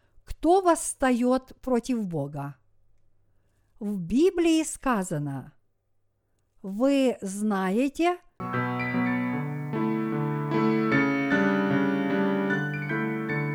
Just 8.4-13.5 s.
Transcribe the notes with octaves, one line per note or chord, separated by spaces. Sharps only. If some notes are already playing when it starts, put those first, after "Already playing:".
Already playing: B2 F#3 B3 C#6 E6
B2 G6 B6
B6 D7
F#3 B3 B6
A6 C#7
D3
A3 E4
D3
A3 E4
C#3 A6 C#7
G3 D4 F#6 A6
C#3
G3 D4
D3 F#6 A6
D7
C#7
A3 E4 G6 B6
D3 A6 C#7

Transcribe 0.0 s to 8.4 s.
кто восстает против Бога. В Библии сказано, вы знаете,